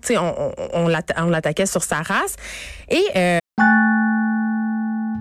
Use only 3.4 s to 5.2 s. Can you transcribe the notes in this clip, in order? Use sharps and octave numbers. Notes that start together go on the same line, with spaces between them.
A3 G5 G#5 C#6 F#6 A6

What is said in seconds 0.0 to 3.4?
Tu sais, on, on, on l'atta- on l'attaquait sur sa race. Et